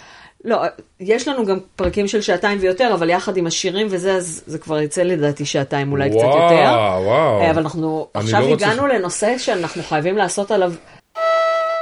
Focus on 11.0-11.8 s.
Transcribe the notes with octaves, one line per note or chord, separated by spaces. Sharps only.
E5